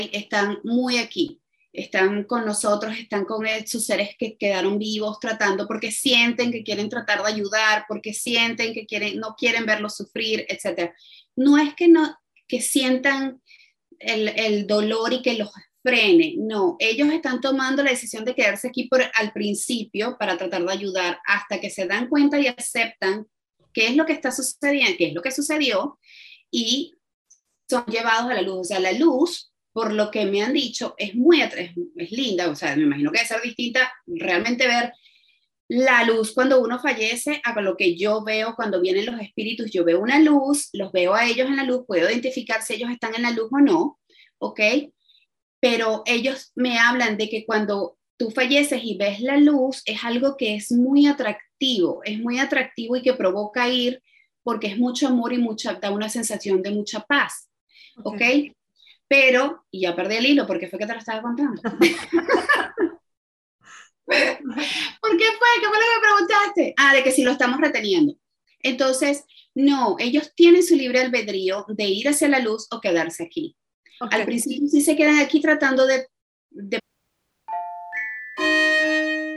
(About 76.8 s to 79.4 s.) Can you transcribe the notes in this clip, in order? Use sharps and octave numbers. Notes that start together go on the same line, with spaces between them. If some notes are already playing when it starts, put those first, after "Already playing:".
F5 A5
A6 B6 C#7
D#4 F#4 D#5 C6
D#4 E7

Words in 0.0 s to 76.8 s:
Están muy aquí, están con nosotros, están con sus seres que quedaron vivos tratando porque sienten que quieren tratar de ayudar, porque sienten que quieren, no quieren verlos sufrir, etc. No es que no, que sientan el, el dolor y que los frene, no, ellos están tomando la decisión de quedarse aquí por, al principio para tratar de ayudar hasta que se dan cuenta y aceptan qué es lo que está sucediendo, qué es lo que sucedió y son llevados a la luz. O sea, la luz, por lo que me han dicho, es muy es, es linda, o sea, me imagino que debe ser distinta realmente ver la luz cuando uno fallece a lo que yo veo cuando vienen los espíritus. Yo veo una luz, los veo a ellos en la luz, puedo identificar si ellos están en la luz o no, ¿ok? Pero ellos me hablan de que cuando tú falleces y ves la luz, es algo que es muy atractivo, es muy atractivo y que provoca ir porque es mucho amor y mucha, da una sensación de mucha paz. ¿Ok? Pero, y ya perdí el hilo porque fue que te lo estaba contando. ¿Por qué fue? ¿Qué fue lo que me preguntaste? Ah, de que si lo estamos reteniendo. Entonces, no, ellos tienen su libre albedrío de ir hacia la luz o quedarse aquí. Al principio sí se quedan aquí tratando de, de,